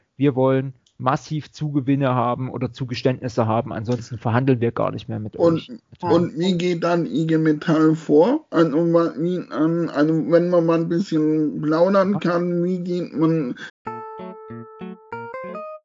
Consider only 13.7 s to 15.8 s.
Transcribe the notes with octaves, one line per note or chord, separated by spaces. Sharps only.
A#2 A4
F#3 A3
A#2
F#3 A3
A#2 A#4
C5
F#3 A3
D#5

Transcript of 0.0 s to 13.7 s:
wir wollen massiv Zugewinne haben oder Zugeständnisse haben, ansonsten verhandeln wir gar nicht mehr mit und, euch. Und wie geht dann IG Metall vor? Also, also wenn man mal ein bisschen plaudern kann, wie geht man,